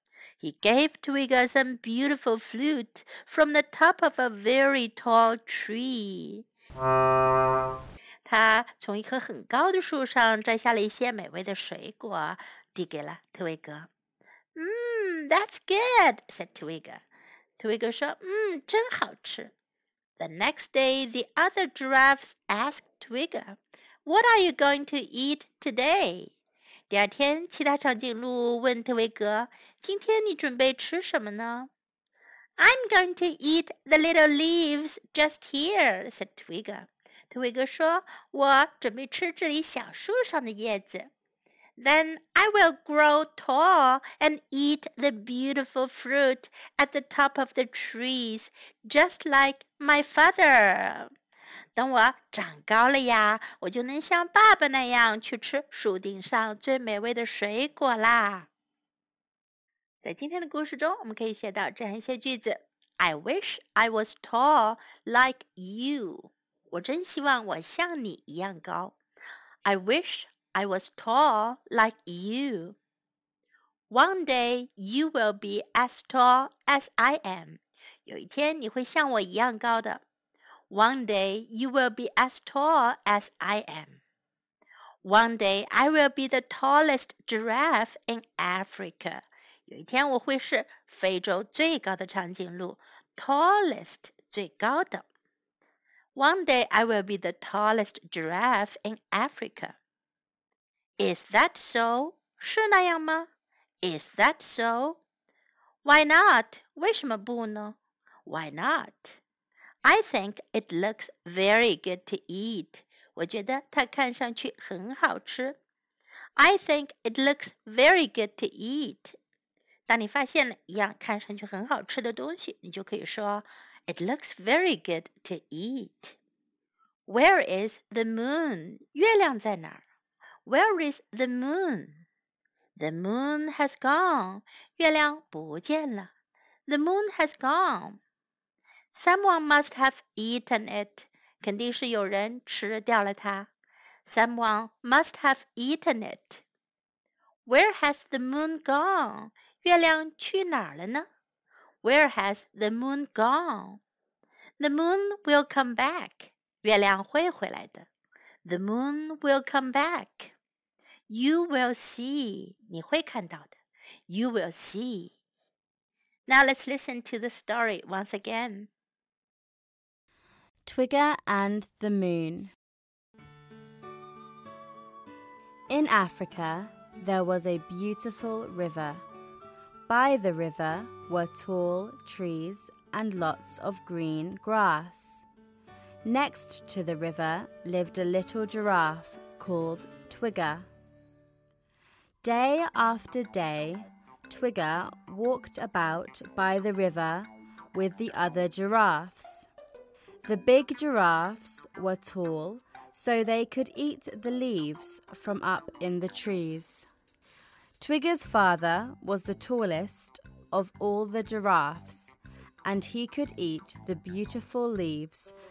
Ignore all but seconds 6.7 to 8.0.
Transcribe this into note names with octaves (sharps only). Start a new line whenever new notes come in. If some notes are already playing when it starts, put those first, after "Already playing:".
C3